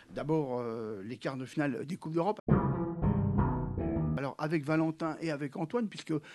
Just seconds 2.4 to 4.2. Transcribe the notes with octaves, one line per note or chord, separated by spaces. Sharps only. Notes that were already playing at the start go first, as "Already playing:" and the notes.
C3 E3 G3 G#3
E3 F3
G#1 G2 C3 G#3
F#1 F#2 B2 D#3
D2 E3
D#2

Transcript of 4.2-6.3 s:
Alors, avec Valentin et avec Antoine, puisque